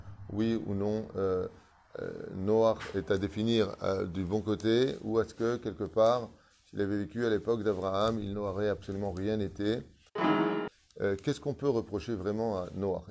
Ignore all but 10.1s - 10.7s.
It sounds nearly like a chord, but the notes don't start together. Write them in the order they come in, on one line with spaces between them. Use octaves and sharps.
G#3 E3 F#3 D#3